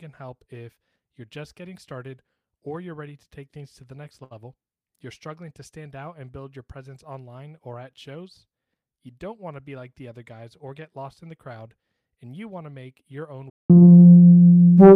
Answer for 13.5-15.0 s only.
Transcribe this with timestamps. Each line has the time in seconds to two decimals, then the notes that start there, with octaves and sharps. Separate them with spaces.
13.70 F3
14.78 G3